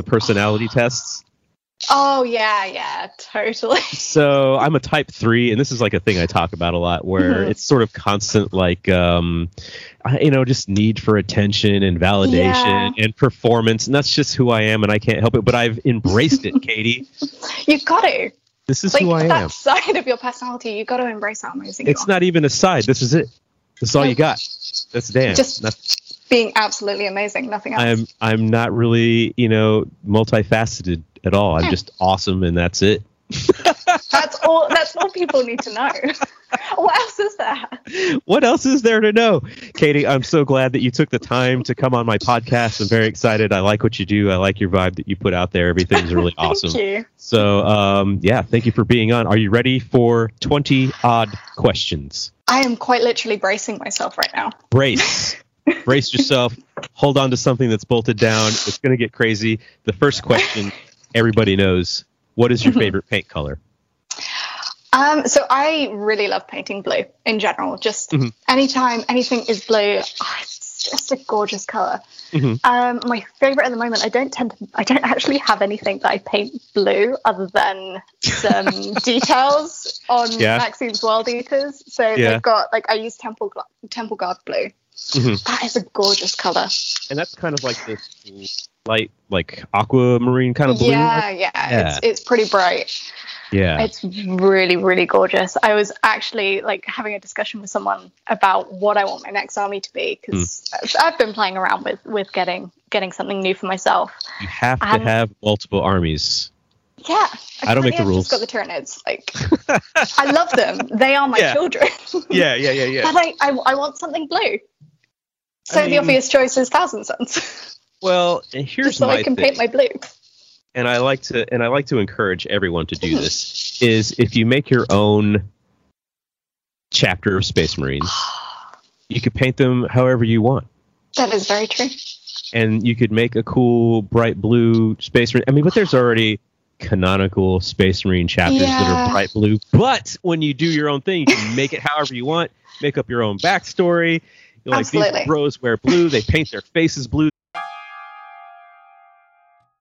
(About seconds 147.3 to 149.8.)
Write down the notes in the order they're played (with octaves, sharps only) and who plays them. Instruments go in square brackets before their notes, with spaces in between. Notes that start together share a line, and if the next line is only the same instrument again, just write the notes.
[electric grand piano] F5 G5 G#5 D6 D#6 G#6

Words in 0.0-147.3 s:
The personality tests. Oh yeah, yeah, totally. So I'm a type three, and this is like a thing I talk about a lot, where mm-hmm. it's sort of constant, like um, you know, just need for attention and validation yeah. and performance, and that's just who I am, and I can't help it. But I've embraced it, Katie. You've got to. This is like, who I that am. side of your personality, you got to embrace how amazing. It's not even a side. This is it. This is all you got. That's Dan. Just being absolutely amazing. Nothing else. I'm I'm not really you know multifaceted at all. I'm just awesome, and that's it. that's all. That's all people need to know. what else is there? What else is there to know, Katie? I'm so glad that you took the time to come on my podcast. I'm very excited. I like what you do. I like your vibe that you put out there. Everything's really awesome. thank you. So, um, yeah, thank you for being on. Are you ready for 20 odd questions? I am quite literally bracing myself right now. Brace. Brace yourself. Hold on to something that's bolted down. It's going to get crazy. The first question everybody knows. What is your favorite paint color? Um, so I really love painting blue in general. Just mm-hmm. anytime anything is blue, oh, it's just a gorgeous color. Mm-hmm. Um, my favorite at the moment, I don't tend to, I don't actually have anything that I paint blue other than some details on yeah. Maxine's World Eaters. So yeah. they've got like I use Temple Temple Guard blue. Mm-hmm. That is a gorgeous color. And that's kind of like this light, like aquamarine kind of blue. Yeah, yeah, yeah. It's, it's pretty bright. Yeah. It's really, really gorgeous. I was actually like having a discussion with someone about what I want my next army to be because mm. I've been playing around with with getting getting something new for myself. You have and, to have multiple armies. Yeah. I, I don't make the rules. Just got the Tyranids. Like, I love them. They are my yeah. children. yeah, yeah, yeah, yeah. But I, I, I want something blue. So I mean, the obvious choice is Thousand Sons. Well, here's Just so my I can thing. paint my blue. And I like to and I like to encourage everyone to do this is if you make your own chapter of Space Marines, you could paint them however you want. That is very true. And you could make a cool bright blue Space Marine. I mean, but there's already canonical Space Marine chapters yeah. that are bright blue. But when you do your own thing, you can make it however you want. Make up your own backstory. You know, like these bros wear blue. They paint their faces blue.